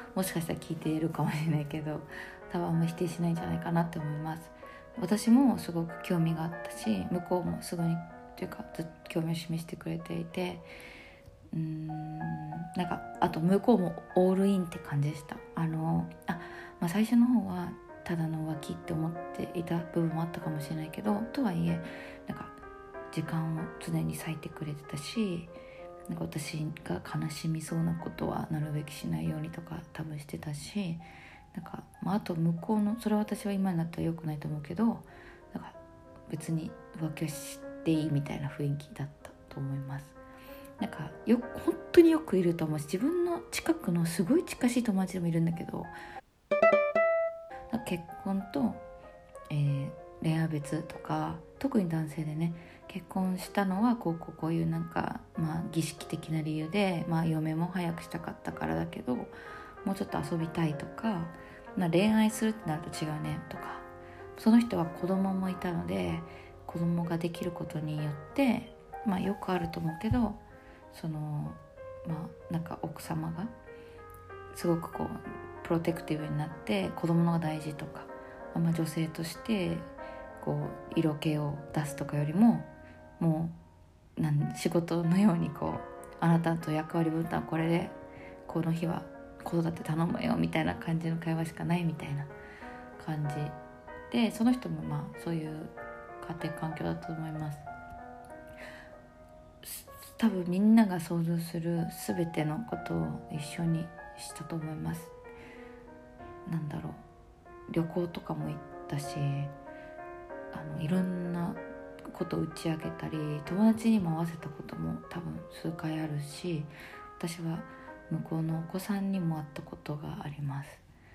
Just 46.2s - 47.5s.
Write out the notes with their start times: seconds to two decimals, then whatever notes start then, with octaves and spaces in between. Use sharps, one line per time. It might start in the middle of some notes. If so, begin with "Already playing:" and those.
46.51 D5
46.62 E5
46.72 D5
46.95 E5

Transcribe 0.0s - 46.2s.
もしかしたら聞いているかもしれないけど多分あんま否定しないんじゃないかなって思います。私もすごく興味があったし向こうもすぐにというかずっと興味を示してくれていてうんなんかあと向こうもオールインって感じでした。あのあ、まあ、最初の方はただの浮気って思っていた部分もあったかもしれないけどとはいえ時間を常に割いてくれてたしなんか私が悲しみそうなことはなるべきしないようにとか多分してたしなんか、まあ、あと向こうのそれは私は今になったらよくないと思うけどなんか別に浮気はしていいみたいな雰囲気だったと思います。なんかよ本当によくいると思うし自分の近くのすごい近しい友達でもいるんだけど